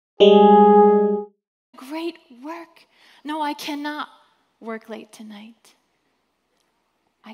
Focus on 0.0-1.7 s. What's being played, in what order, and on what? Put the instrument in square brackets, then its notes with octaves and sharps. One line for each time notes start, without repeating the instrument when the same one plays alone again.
[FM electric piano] G3 G#3 [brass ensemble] G#4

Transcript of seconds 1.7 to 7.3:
great work. No, I cannot work late tonight. I